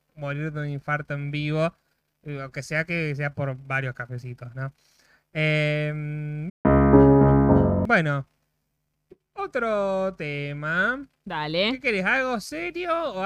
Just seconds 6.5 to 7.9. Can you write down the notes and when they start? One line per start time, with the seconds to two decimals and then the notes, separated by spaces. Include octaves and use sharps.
6.65 C#2
6.93 C#3
7.21 C#2
7.49 F#1